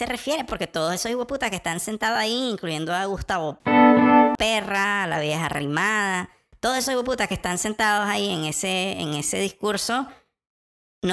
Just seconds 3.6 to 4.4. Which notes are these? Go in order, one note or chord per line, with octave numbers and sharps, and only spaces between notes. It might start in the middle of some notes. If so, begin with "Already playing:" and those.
B3 D4 A4
B3 D4 A4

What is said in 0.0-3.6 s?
refiere, porque todos esos hijueputas que están sentados ahí, incluyendo a Gustavo